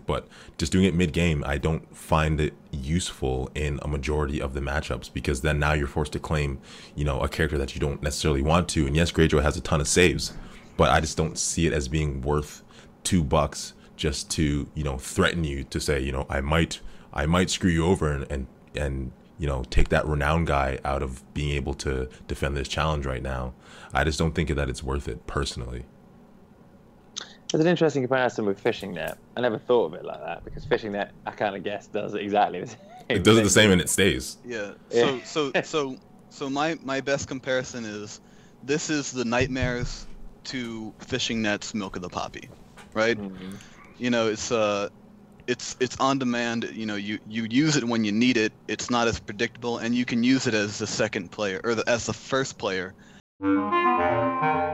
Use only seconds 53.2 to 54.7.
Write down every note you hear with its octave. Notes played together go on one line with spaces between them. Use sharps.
G2
G#3
F4
B3
F2
A#2
C4
D#3
F2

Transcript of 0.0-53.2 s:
But just doing it mid game, I don't find it useful in a majority of the matchups because then now you're forced to claim, you know, a character that you don't necessarily want to. And yes, Greyjoy has a ton of saves, but I just don't see it as being worth two bucks just to, you know, threaten you to say, you know, I might, I might screw you over and and and you know take that renowned guy out of being able to defend this challenge right now. I just don't think that it's worth it personally. There's an interesting comparison with fishing net. I never thought of it like that because fishing net, I kind of guess, does exactly the same. It does it the same and it stays. Yeah. Yeah. So so so so my my best comparison is this is the nightmares to fishing nets milk of the poppy, right? Mhm. You know, it's uh it's it's on demand, you know, you you use it when you need it. It's not as predictable and you can use it as the second player or the, as the first player.